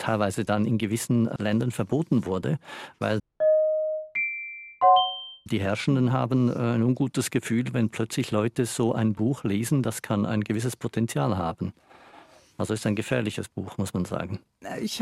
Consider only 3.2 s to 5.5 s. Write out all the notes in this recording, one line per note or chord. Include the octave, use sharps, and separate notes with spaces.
D#5
C7 D7
C#5 F#5 C6
G7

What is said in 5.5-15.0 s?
die Herrschenden haben äh, ein ungutes Gefühl, wenn plötzlich Leute so ein Buch lesen, das kann ein gewisses Potenzial haben. Also ist ein gefährliches Buch, muss man sagen. Ich